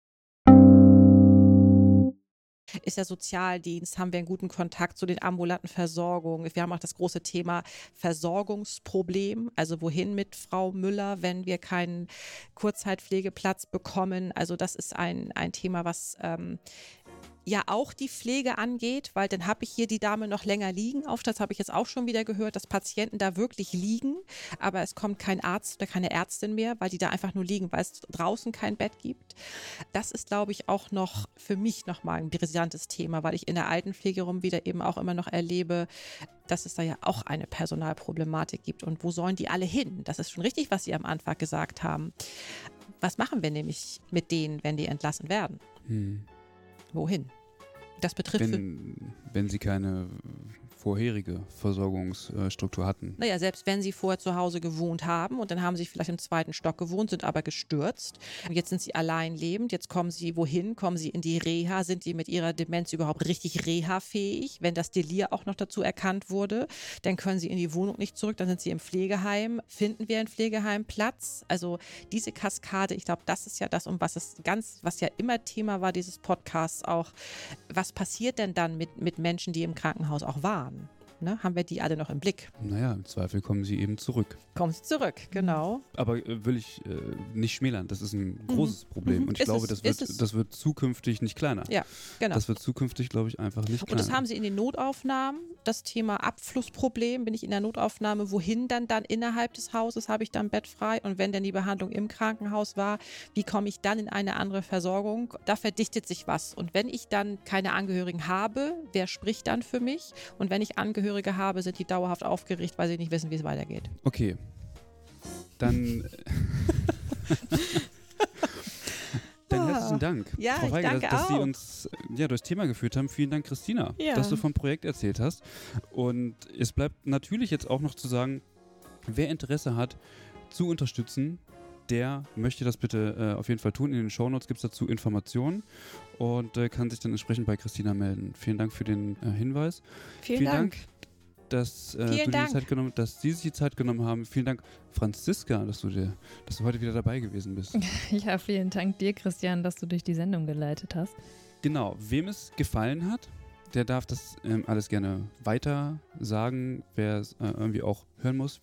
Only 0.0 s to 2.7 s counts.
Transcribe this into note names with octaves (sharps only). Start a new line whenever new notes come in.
G2 C4